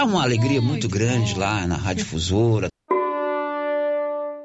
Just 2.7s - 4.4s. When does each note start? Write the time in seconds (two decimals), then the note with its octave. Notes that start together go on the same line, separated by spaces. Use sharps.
2.91 D4 F#4